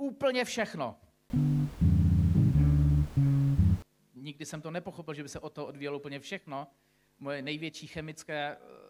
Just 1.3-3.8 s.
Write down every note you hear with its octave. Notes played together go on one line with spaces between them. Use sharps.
D3 B3
E2 G2 C#3
G#2 C3 D#3 G3
D2 D3 D#3 C#4
C#3
E2 G2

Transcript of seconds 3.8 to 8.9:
Nikdy jsem to nepochopil, že by se o to odvíjelo úplně všechno. Moje největší chemické,